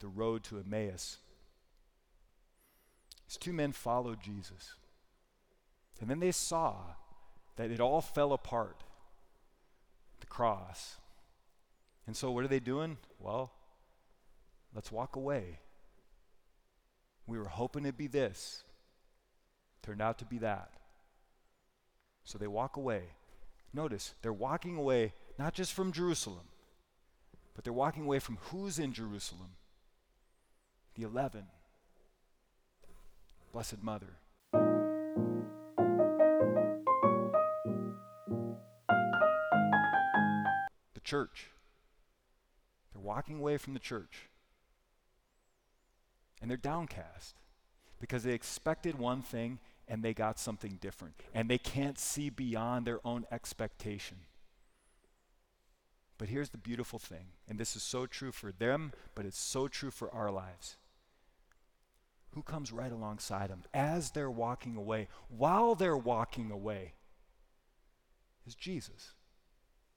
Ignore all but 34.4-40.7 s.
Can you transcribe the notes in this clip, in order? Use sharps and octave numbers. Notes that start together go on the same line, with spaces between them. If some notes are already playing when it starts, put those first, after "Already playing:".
A#2 F3 G#3 D#4 D#5
A#2 F3 G#3
A#2 F3 G#3 F4 F5
D#4 D#5
D#4 D#5
A#2 F3 G#3 C5
D#4 D#5
C5 C6
A#2 G3 C#5 C#6
D#5 D#6
A#2 G3
A#2 G3
A#2 G3 F5 F6
F6
D#5 D#6
G#2 D#3 G#3 F5 F6
G#5 G#6
G#6
G5 G6
G#2 D#3 G#3 G#5 G#6
G5 G6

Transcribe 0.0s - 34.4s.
the road to Emmaus. These two men followed Jesus. And then they saw that it all fell apart the cross. And so, what are they doing? Well, let's walk away. We were hoping it'd be this, turned out to be that. So they walk away. Notice, they're walking away not just from Jerusalem, but they're walking away from who's in Jerusalem? The eleven, Blessed Mother,